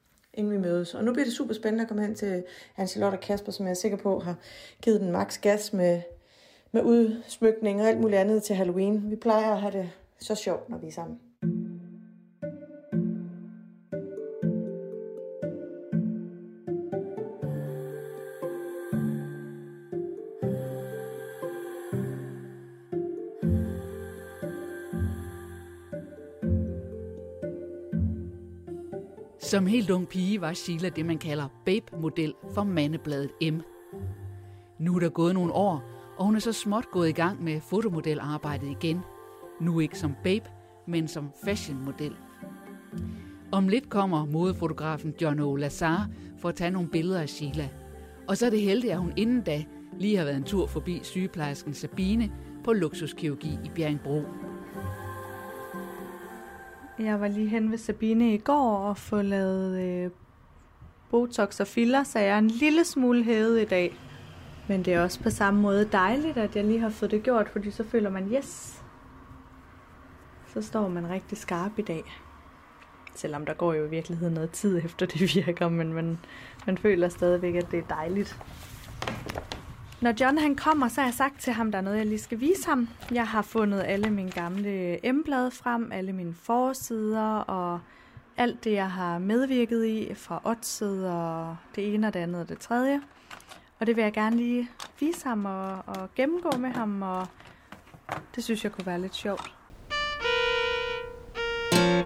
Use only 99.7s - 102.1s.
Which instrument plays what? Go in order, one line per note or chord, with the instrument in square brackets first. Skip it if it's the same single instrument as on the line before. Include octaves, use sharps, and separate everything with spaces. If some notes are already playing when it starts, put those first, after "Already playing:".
[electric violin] D5
A#4 B4
A#4
[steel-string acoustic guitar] F3 C#4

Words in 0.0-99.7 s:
inden vi mødes. Og nu bliver det super spændende at komme hen til Ancelotte og Kasper, som jeg er sikker på har givet den max gas med, med udsmykning og alt muligt andet til Halloween. Vi plejer at have det så sjovt, når vi er sammen. Som helt ung pige var Sheila det, man kalder babe-model for mandebladet M. Nu er der gået nogle år, og hun er så småt gået i gang med fotomodelarbejdet igen. Nu ikke som babe, men som fashionmodel. Om lidt kommer modefotografen John O. Lazar for at tage nogle billeder af Sheila. Og så er det heldigt, at hun inden da lige har været en tur forbi sygeplejersken Sabine på luksuskirurgi i Bjergbro. Jeg var lige hen ved Sabine i går og få lavet øh, botox og filler, så jeg er en lille smule hævet i dag. Men det er også på samme måde dejligt, at jeg lige har fået det gjort, fordi så føler man, yes, så står man rigtig skarp i dag. Selvom der går jo i virkeligheden noget tid efter det virker, men man, man føler stadigvæk, at det er dejligt. Når John han kommer, så har jeg sagt til ham, der er noget, jeg lige skal vise ham. Jeg har fundet alle mine gamle M-blade frem, alle mine forsider og alt det, jeg har medvirket i fra Odset og det ene og det andet og det tredje. Og det vil jeg gerne lige vise ham og, og gennemgå med ham, og det synes jeg kunne være lidt sjovt.